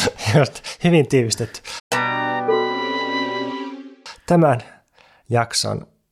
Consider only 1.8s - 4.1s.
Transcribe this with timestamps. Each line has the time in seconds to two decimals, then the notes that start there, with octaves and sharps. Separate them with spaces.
1.92 B2 G3 D4 B4 A5 A#5
2.48 C4 C#4 F#4 G4 A4 B5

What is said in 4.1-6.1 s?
tämän jakson